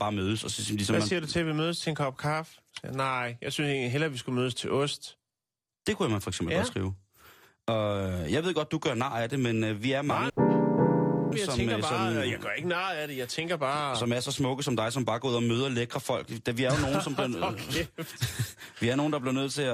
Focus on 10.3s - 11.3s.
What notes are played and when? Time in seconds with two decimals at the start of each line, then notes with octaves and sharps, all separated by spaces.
10.37 C#3 E3 G3 A#3 D4
10.78 C#3 E3 G3 A#3 D4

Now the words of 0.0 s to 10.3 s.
bare mødes, og så ligesom Hvad man, siger du til, at vi mødes til en kop kaffe? Jeg, Nej, jeg synes egentlig hellere, at vi skulle mødes til ost. det kunne man for eksempel Ja. godt skrive. Og øh, jeg ved godt, du gør nar af det, men øh, vi er mange,